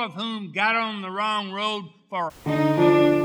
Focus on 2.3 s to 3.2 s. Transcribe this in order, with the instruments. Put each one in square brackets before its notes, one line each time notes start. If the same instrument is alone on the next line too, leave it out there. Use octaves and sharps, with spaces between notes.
[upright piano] D3 [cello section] D#4
[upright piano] F3 [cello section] D4